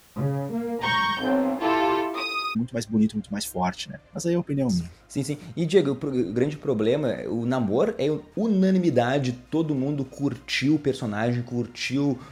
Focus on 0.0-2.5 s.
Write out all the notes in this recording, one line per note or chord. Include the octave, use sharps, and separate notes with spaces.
C#3
A#3
A#5 C#6 G6
B1 C4
E4 F4 G4 A4
D#6